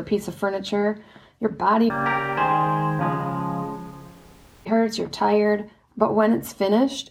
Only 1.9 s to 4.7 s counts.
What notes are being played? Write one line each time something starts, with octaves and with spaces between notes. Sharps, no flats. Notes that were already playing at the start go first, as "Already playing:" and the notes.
Already playing: C#3 G3 A#3
G4 A#4
D#3 G#3 G#4 C5
C#3 F3 G#3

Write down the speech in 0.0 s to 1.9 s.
piece of furniture. Your body